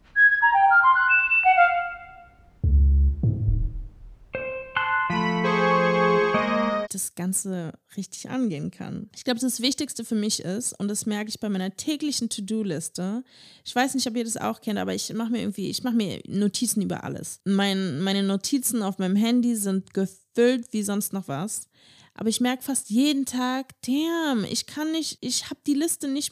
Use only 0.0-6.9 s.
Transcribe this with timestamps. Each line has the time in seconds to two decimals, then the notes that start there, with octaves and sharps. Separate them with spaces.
0.16 G#6
0.30 G#6
0.42 A#5
0.54 G5
0.71 F6
0.83 C6
0.95 F#6
1.09 E7
1.30 E7
1.45 F#5
1.57 F5
2.64 C#2
3.23 G#2
3.48 D#1
4.35 C5
4.76 A5 C6 F#6
5.10 F3 A3 B5
5.44 G#4 C5 C#6
6.34 G#3 A#3 D#5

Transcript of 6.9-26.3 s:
das Ganze richtig angehen kann. Ich glaube, das Wichtigste für mich ist, und das merke ich bei meiner täglichen To-Do-Liste, ich weiß nicht, ob ihr das auch kennt, aber ich mache mir irgendwie, ich mache mir Notizen über alles. Mein, meine Notizen auf meinem Handy sind gefüllt wie sonst noch was. Aber ich merke fast jeden Tag, damn, ich kann nicht, ich habe die Liste nicht